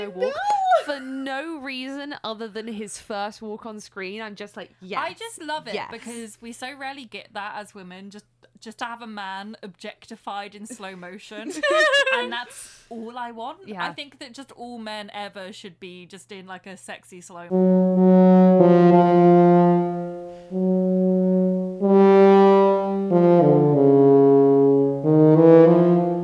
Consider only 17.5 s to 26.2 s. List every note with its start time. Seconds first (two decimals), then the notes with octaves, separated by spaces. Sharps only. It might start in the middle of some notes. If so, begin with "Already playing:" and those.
Already playing: F#3
17.95 F#3
18.60 F3
18.93 F3
20.53 F#3
21.82 G3
23.11 F3
23.42 D3
23.75 C#3
25.04 D#3
25.36 E3
25.67 F3